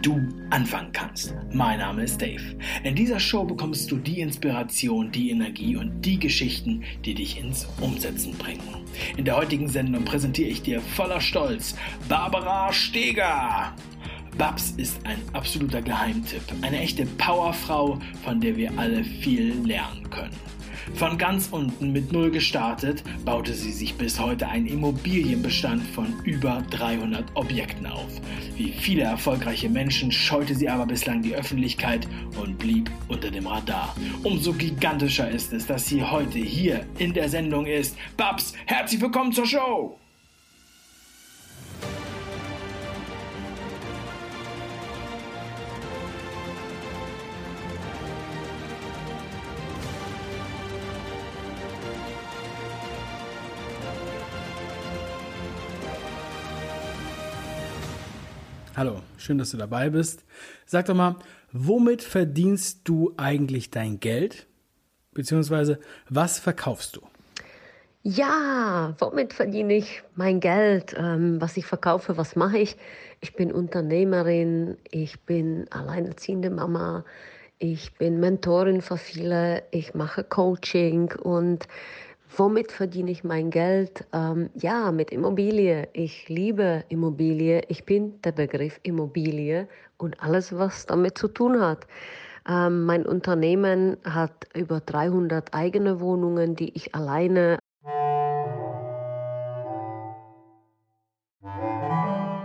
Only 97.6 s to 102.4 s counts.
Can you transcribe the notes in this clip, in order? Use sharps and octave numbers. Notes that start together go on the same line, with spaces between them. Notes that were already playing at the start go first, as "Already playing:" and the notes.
D3
B2
A2
B2
A2
G2
A2
D3
E3
G3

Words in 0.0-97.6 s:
du anfangen kannst. Mein Name ist Dave. In dieser Show bekommst du die Inspiration, die Energie und die Geschichten, die dich ins Umsetzen bringen. In der heutigen Sendung präsentiere ich dir voller Stolz Barbara Steger. Babs ist ein absoluter Geheimtipp, eine echte Powerfrau, von der wir alle viel lernen können. Von ganz unten mit Null gestartet, baute sie sich bis heute einen Immobilienbestand von über 300 Objekten auf. Wie viele erfolgreiche Menschen scheute sie aber bislang die Öffentlichkeit und blieb unter dem Radar. Umso gigantischer ist es, dass sie heute hier in der Sendung ist. Babs, herzlich willkommen zur Show! Hallo, schön, dass du dabei bist. Sag doch mal, womit verdienst du eigentlich dein Geld? Beziehungsweise, was verkaufst du? Ja, womit verdiene ich mein Geld? Ähm, was ich verkaufe, was mache ich? Ich bin Unternehmerin, ich bin alleinerziehende Mama, ich bin Mentorin für viele, ich mache Coaching und Womit verdiene ich mein Geld? Ähm, ja, mit Immobilie. Ich liebe Immobilie. Ich bin der Begriff Immobilie und alles, was damit zu tun hat. Ähm, mein Unternehmen hat über 300 eigene Wohnungen, die ich alleine